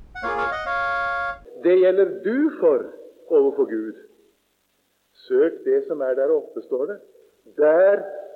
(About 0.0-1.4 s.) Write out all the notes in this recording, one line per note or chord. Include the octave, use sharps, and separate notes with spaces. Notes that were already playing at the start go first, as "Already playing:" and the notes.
F#5
A#3 F4 G#4 C#5 F5
C#5 F5
D#5 F#5
C#5 F5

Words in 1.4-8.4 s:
det gjelder du for overfor Gud. Søk det som er der oppe, står det. Der